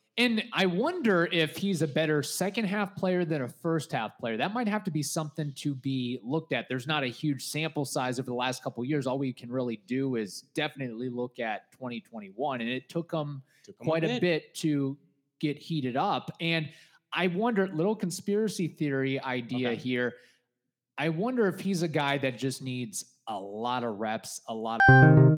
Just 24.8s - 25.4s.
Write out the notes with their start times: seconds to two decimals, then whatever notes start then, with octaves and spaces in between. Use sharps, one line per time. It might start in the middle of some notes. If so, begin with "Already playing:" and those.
Already playing: G5
24.88 C3
25.02 D#3
25.17 C3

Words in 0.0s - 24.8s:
And I wonder if he's a better second half player than a first half player. That might have to be something to be looked at. There's not a huge sample size over the last couple of years. All we can really do is definitely look at 2021. And it took him Took him quite a bit to get heated up. And I wonder, little conspiracy theory idea Okay. here. I wonder if he's a guy that just needs a lot of reps, a lot